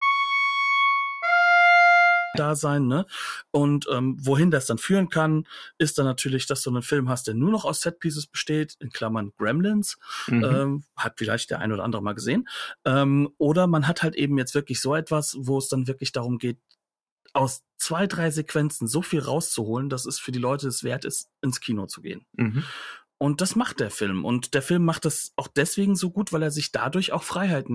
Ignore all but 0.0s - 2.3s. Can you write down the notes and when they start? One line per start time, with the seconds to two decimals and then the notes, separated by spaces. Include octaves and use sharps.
0.03 C#6
1.23 F5